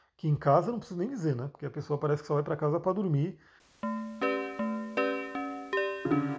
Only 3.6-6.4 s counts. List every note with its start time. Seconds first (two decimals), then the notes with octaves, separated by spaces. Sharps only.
3.83 A3
4.21 C#4 G4 B4 D5
4.59 A3
4.97 C#4 G4 B4 D5
5.35 C#4
5.73 G4 D5
6.05 C#3
6.11 D3 C#4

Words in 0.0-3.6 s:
Que em casa não preciso nem dizer, né? Porque a pessoa parece que só vai para casa para dormir,